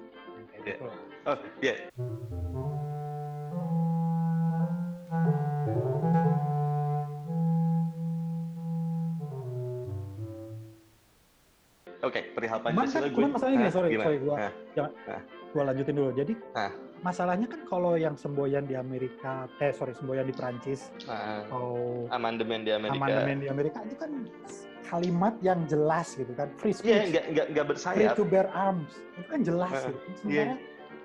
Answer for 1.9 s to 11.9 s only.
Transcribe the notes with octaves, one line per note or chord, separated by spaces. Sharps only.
B2
A2
F2
F2
C3
D3
F3
E3
E3
F3
E3
D3
A2
B2
C3
D3
E3
E3
D3
E3
E3
E3
D3
C3
B2
G2
A2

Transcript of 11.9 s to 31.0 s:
oke, perihal Cuman kan, Pancasila gue. cuman masalahnya gini, sorry, sorry, gua, Ah, jangan, ah. Gua lanjutin dulu. Jadi Ah. masalahnya kan kalau yang semboyan di Amerika, eh sorry, semboyan di Prancis Ah, atau amandemen di Amerika. amandemen di Amerika itu kan kalimat yang jelas gitu kan, free Iya, speech, nggak nggak nggak free bersayap. to bear arms, itu kan jelas Ah, gitu. iya. Sementara